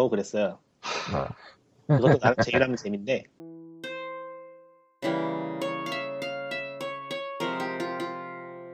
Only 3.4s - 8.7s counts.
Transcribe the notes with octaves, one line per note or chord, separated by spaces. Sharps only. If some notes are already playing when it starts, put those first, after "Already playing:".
Already playing: E3
C5
C#3 E3 G3 A#3
C#5
F5
E5
F5
E5
C#5
C#5
C3 F3 G#3 A#4
G4
F4
F4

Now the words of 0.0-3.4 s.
하고 그랬어요. 어. 그것도 나름 재미나는 재미인데